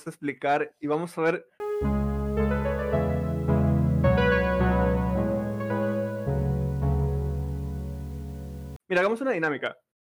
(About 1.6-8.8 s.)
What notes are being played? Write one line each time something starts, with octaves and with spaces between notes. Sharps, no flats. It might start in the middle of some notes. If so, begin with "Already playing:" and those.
Already playing: G#4
C#2 C#3 G#3
C#2 C#3 G#3 A4
B4
C#5
D5
E2 C#3 E3 G#3 E5
E2 C#3 E3 G#3
C#2 B2 F#3 C#5
B4
C#5
C#2 B2 F#3
A2 G#3
C#5
A2 G#3 B4
D2 C#3 F#3
D2 C#3 F#3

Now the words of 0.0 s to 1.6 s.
a explicar y vamos a ver.